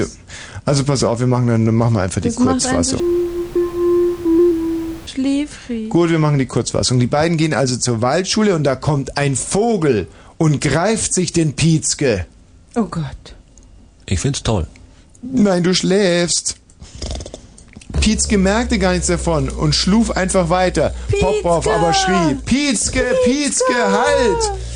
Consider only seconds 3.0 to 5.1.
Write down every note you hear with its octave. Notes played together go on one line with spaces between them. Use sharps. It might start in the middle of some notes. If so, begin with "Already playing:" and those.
Already playing: F4
F4
E4
F4
E4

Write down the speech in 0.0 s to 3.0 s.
das? Also pass auf, wir machen dann, dann machen wir einfach die Das so Kurzfassung.